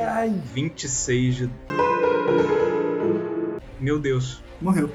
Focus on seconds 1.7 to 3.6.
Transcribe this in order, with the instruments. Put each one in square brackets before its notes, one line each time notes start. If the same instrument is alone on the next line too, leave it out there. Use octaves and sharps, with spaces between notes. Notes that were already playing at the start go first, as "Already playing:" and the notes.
Already playing: [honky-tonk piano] D3 F3 G#3 C5
B4
A#4
D3 F3 G#3 A#4
A4
G#4
A4
A2 F3 G#3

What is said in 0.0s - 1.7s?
Ai, 26 de.